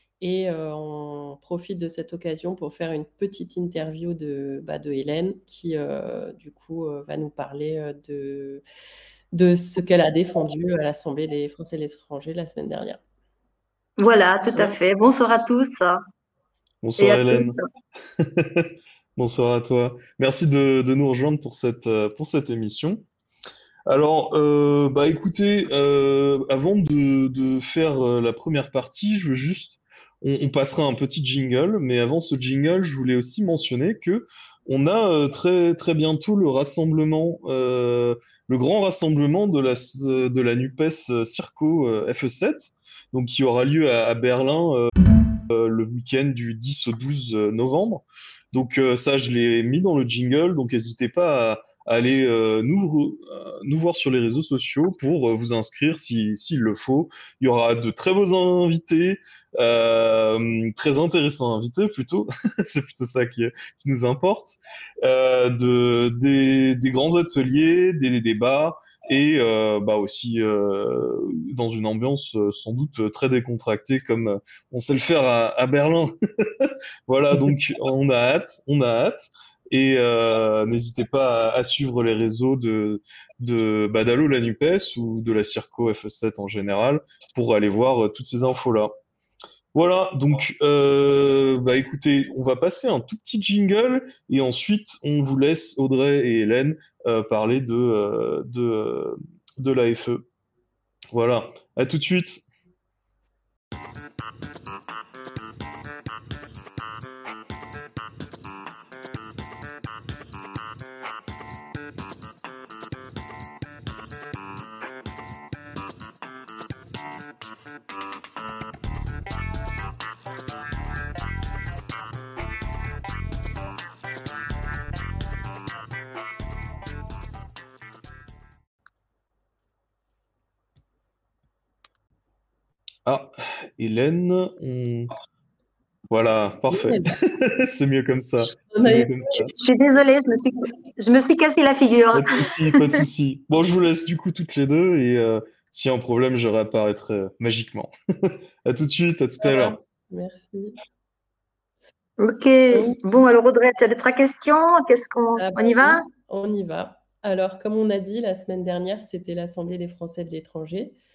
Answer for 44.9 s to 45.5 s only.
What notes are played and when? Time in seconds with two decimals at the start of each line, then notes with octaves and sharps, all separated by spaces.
44.96 F#3
45.06 A3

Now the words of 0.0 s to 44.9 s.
et euh, on profite de cette occasion pour faire une petite interview de, bah, de Hélène qui euh, du coup euh, va nous parler euh, de, de ce qu'elle a défendu à l'Assemblée des Français de l'étranger la semaine dernière. Voilà, tout à fait. Bonsoir à tous et Bonsoir à Hélène. Bonsoir à toi. Merci de, de nous rejoindre pour cette, pour cette émission. Alors, euh, bah écoutez, euh, avant de, de faire euh, la première partie, je veux juste, on, on passera un petit jingle, mais avant ce jingle, je voulais aussi mentionner que on a euh, très très bientôt le rassemblement, euh, le grand rassemblement de la de la NUPES Circo euh, FE7, donc qui aura lieu à, à Berlin